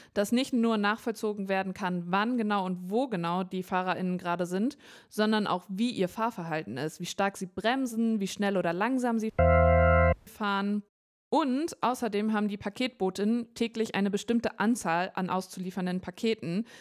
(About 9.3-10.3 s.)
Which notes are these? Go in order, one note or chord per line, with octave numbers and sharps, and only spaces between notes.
E2 C5 E5 F5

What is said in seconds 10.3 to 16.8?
fahren. Und außerdem haben die Paketbotinnen täglich eine bestimmte Anzahl an auszuliefernden Paketen,